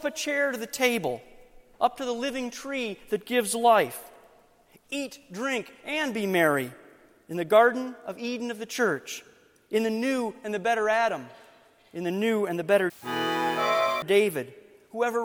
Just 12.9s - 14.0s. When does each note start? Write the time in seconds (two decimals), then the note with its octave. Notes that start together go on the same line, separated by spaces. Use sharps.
13.05 B2 E3 G#4 A4 B4 G#5
13.57 C#5 D#5 E5 C6 D6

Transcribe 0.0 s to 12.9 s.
a chair to the table, up to the living tree that gives life. Eat, drink, and be merry in the Garden of Eden of the church, in the new and the better Adam in the new and the better